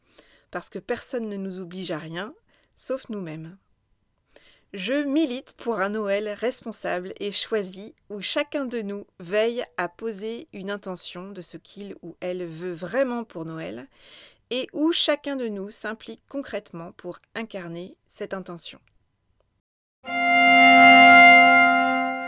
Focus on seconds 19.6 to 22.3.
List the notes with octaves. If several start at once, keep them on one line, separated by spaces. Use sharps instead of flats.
C4 F5